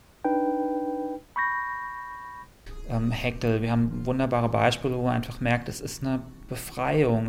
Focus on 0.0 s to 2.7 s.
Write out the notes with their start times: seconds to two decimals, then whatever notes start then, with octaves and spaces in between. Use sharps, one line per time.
0.24 D4 D#4 B4 G5
1.36 B5 C#6 G6 A#6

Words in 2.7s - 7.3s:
ähm, Heckel, wir haben wunderbare Beispiele, wo man einfach merkt, es ist eine Befreiung.